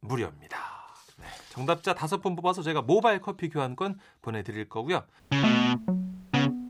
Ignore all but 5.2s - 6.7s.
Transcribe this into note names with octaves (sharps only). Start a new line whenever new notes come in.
C#3
B2 A3
F#3
C#3 B3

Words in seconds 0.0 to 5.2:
무료입니다. 네, 정답자 다섯 분 뽑아서 저희가 모바일 커피 교환권 보내드릴 거고요.